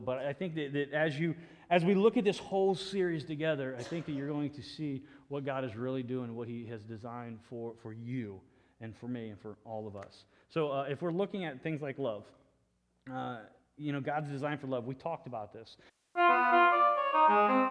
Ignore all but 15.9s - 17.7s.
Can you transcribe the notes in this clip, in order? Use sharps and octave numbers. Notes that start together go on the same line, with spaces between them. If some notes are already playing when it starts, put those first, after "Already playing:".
F4
B3
F4
D5
C#5
D#4
G#3
C4